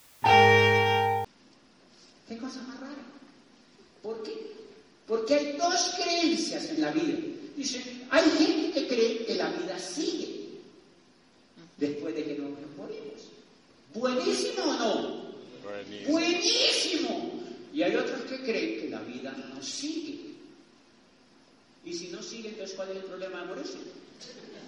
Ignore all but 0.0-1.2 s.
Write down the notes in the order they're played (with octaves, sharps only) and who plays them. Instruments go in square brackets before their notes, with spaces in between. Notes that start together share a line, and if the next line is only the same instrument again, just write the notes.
[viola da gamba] G#2 A#4 [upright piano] G5 A5